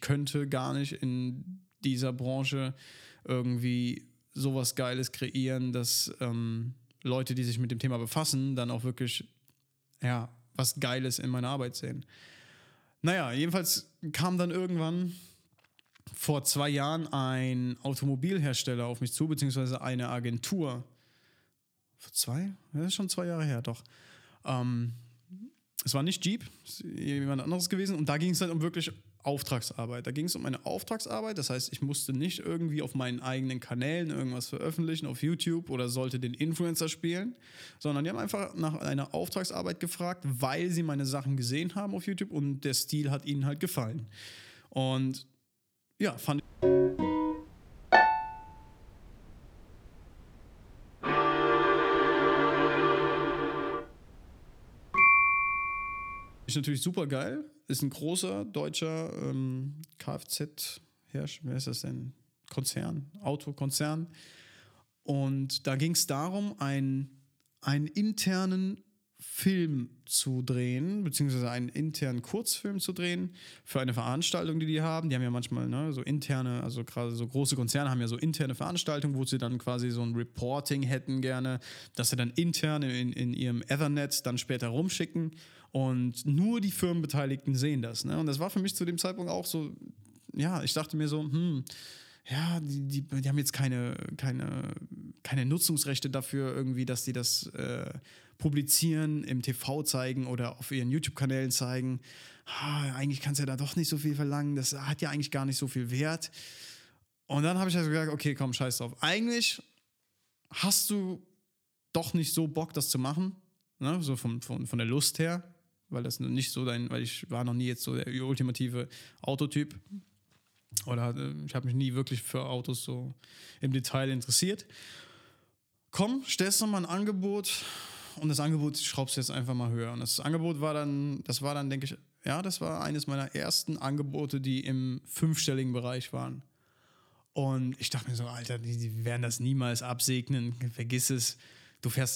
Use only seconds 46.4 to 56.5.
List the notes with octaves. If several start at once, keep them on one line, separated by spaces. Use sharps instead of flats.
C#3 F#4 C#5 D#5
D#4 B4
F#5 A5
D3 D4 E4 F4 G4 A#4
C#6 C7 D7